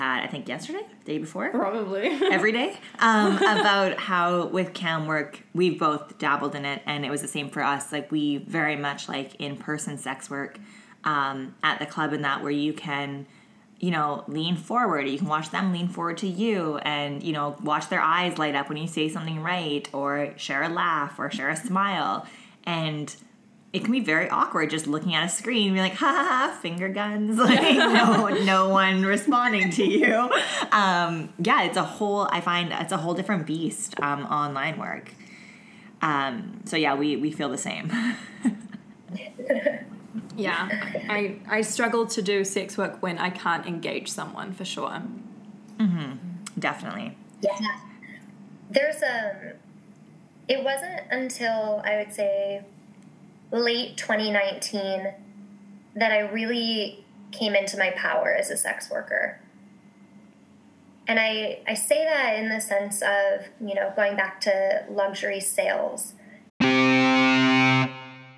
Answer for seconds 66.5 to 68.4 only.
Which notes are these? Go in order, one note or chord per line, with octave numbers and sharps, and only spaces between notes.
C4 G4